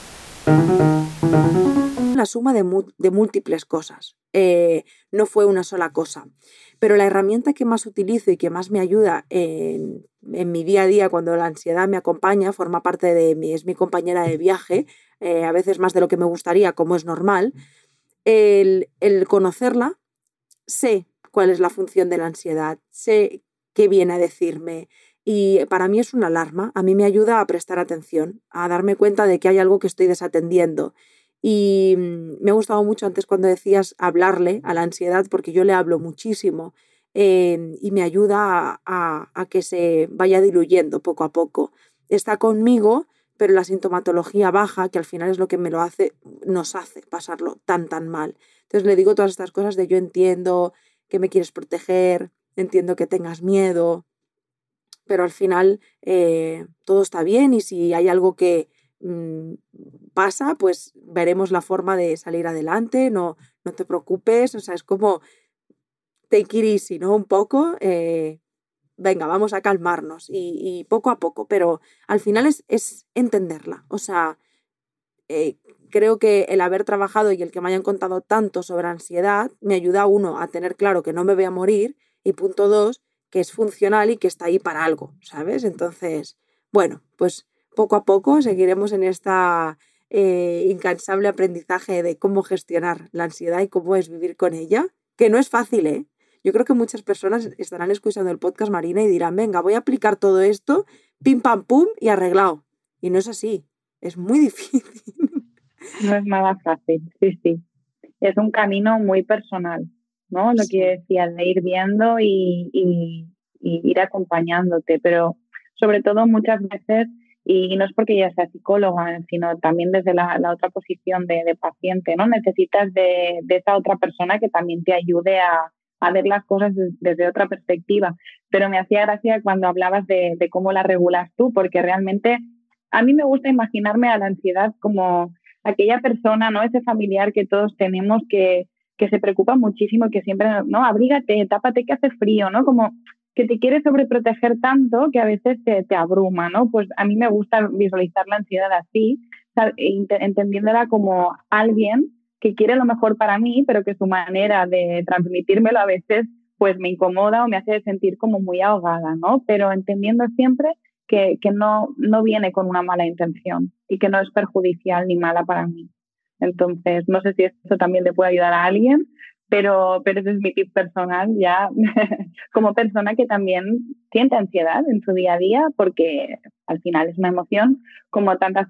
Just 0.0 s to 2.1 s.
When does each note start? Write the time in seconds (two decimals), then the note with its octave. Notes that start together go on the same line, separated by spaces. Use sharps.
0.47 D#3
0.58 E3
0.68 F#3
0.79 D#3
1.23 E3
1.33 D#3
1.44 E3
1.54 F#3
1.65 C#4
1.76 C#4
1.97 B3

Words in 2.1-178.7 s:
la suma de, múltiples cosas. Eh, no fue una sola cosa. Pero la herramienta que más utilizo y que más me ayuda en, mi día a día cuando la ansiedad me acompaña, forma parte de mí, es mi compañera de viaje, eh, a veces más de lo que me gustaría, como es normal, el, conocerla, sé cuál es la función de la ansiedad, sé qué viene a decirme, y para mí es una alarma, a mí me ayuda a prestar atención, a darme cuenta de que hay algo que estoy desatendiendo. Y mm, me ha gustado mucho antes cuando decías hablarle a la ansiedad, porque yo le hablo muchísimo eh, y me ayuda a, a, que se vaya diluyendo poco a poco. Está conmigo, pero la sintomatología baja, que al final es lo que me lo hace, nos hace pasarlo tan, tan mal. Entonces le digo todas estas cosas de yo entiendo que me quieres proteger, entiendo que tengas miedo, pero al final eh, todo está bien y si hay algo que mm, pasa, pues veremos la forma de salir adelante, no, no te preocupes, o sea, es como take it easy, ¿no? Un poco, eh, venga, vamos a calmarnos y, poco a poco, pero al final es, es entenderla. O sea, eh, creo que el haber trabajado y el que me hayan contado tanto sobre ansiedad me ayuda, uno, a tener claro que no me voy a morir y punto dos, que es funcional y que está ahí para algo, ¿sabes? Entonces, bueno, pues poco a poco seguiremos en esta eh, incansable aprendizaje de cómo gestionar la ansiedad y cómo es vivir con ella, que no es fácil, ¿eh? Yo creo que muchas personas estarán escuchando el podcast Marina y dirán, venga, voy a aplicar todo esto, pim pam pum y arreglado. Y no es así, es muy difícil. No es nada fácil, sí, sí. Es un camino muy personal, ¿no? Lo que decías, de ir viendo y, ir acompañándote, pero sobre todo muchas veces, y no es porque ya sea psicóloga, sino también desde la, otra posición de, paciente, ¿no? Necesitas de, de esa otra persona que también te ayude a, a ver las cosas desde otra perspectiva. Pero me hacía gracia cuando hablabas de, cómo la regulas tú, porque realmente a mí me gusta imaginarme a la ansiedad como aquella persona, ¿no? Ese familiar que todos tenemos que, que se preocupa muchísimo, que siempre, ¿no? Abrígate, tápate que hace frío, ¿no? Como que te quiere sobreproteger tanto que a veces te, te abruma, ¿no? Pues a mí me gusta visualizar la ansiedad así, entendiéndola como alguien que quiere lo mejor para mí, pero que su manera de transmitírmelo a veces pues me incomoda o me hace sentir como muy ahogada, ¿no? Pero entendiendo siempre que, que no, no viene con una mala intención y que no es perjudicial ni mala para mí. Entonces, no sé si eso también le puede ayudar a alguien, pero, pero ese es mi tip personal ya como persona que también siente ansiedad en su día a día porque al final es una emoción como tantas